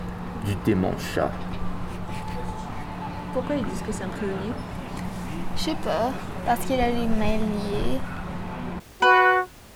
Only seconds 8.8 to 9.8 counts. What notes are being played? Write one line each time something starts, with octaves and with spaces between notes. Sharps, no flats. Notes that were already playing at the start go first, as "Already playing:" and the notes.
F#4 B4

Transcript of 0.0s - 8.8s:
du démon chat. Pourquoi ils disent que c'est un prisonnier Je sais pas, parce qu'il a les mains liées.